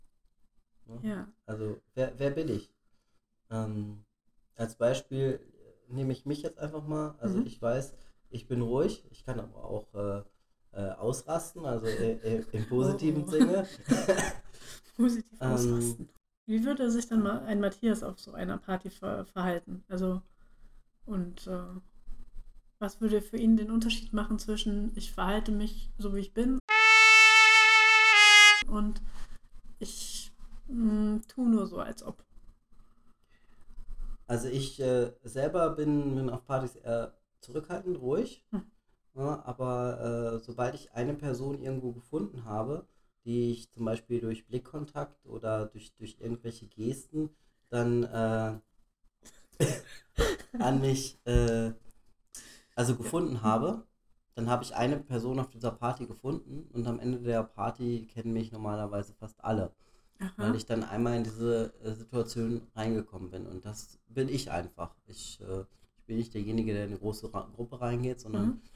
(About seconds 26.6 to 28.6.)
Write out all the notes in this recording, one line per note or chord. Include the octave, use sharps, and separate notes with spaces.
A4
G#4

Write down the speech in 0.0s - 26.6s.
Ne? Ja. Also, wer, wer bin ich? Ähm, als Beispiel nehme ich mich jetzt einfach mal. Also, mhm. ich weiß, ich bin ruhig, ich kann aber auch äh, äh, ausrasten, also äh, äh, im positiven oh. Sinne. Positiv ähm, ausrasten. Wie würde sich dann mal ein Matthias auf so einer Party ver verhalten? Also, und äh, was würde für ihn den Unterschied machen zwischen ich verhalte mich so, wie ich bin